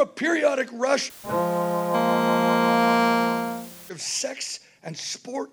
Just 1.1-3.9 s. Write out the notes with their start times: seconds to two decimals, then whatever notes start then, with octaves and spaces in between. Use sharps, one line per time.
1.24 F3 G#3
1.94 A#3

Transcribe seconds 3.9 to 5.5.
of sex and sport